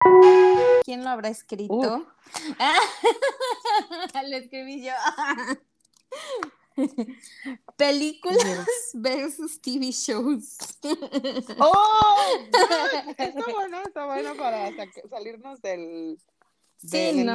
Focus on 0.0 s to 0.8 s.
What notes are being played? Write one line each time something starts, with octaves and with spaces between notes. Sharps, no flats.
F#4 B5
G#5
B4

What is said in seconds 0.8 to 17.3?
¿Quién lo habrá escrito? Lo escribí yo. Películas versus TV shows. ¡Oh! Está bueno, está bueno para salirnos del, Sí, ¿no?